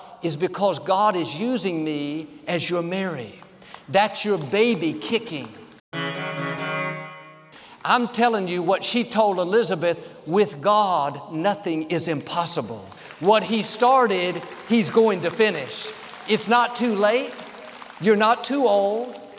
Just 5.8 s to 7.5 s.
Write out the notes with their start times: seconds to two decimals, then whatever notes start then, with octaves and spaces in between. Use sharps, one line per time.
5.93 C#3 E3
6.14 D#3 F#3
6.36 C#3 E3
6.58 D#3 F#3